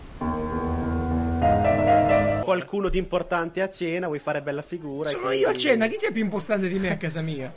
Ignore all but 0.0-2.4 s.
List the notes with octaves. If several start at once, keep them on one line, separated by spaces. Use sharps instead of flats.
D#2
E2
E2
E2
G#2 D#5 F5
D5 E5
D#3
E5
D#5 F5
G#2
D5 E5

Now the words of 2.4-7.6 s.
qualcuno di importante a cena, vuoi fare bella figura. Sono io a cena, chi c'è più importante di me a casa mia?